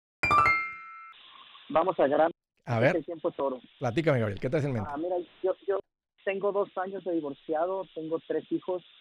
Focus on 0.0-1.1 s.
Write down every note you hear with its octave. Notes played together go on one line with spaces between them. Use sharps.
D7
D6
E6
C7